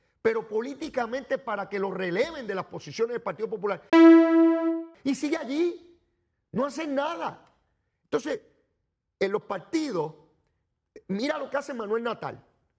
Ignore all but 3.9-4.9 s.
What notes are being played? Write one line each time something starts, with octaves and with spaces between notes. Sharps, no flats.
E4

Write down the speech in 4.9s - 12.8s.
Y sigue allí, no hacen nada. Entonces, en los partidos, mira lo que hace Manuel Natal.